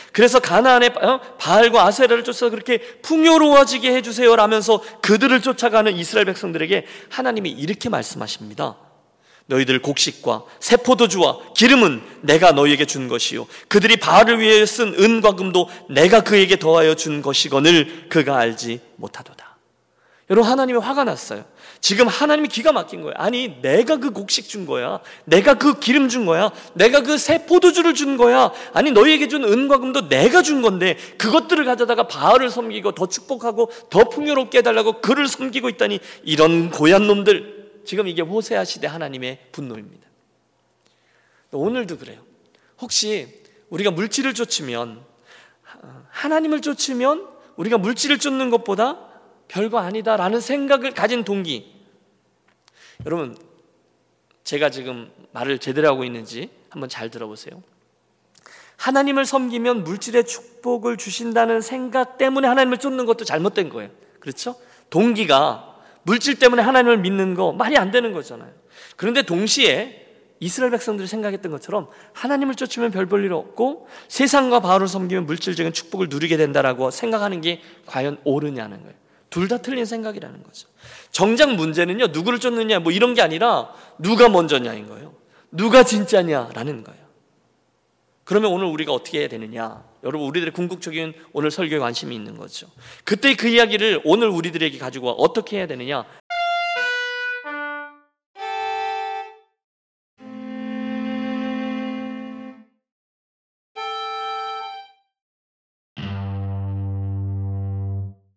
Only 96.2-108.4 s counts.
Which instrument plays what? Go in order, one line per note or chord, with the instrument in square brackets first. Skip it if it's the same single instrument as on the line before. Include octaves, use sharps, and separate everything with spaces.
[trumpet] F5
B4
D4
[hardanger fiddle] G4 A4
[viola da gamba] A3 C4
[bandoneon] A4 [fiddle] G5
[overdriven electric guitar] C#2 G2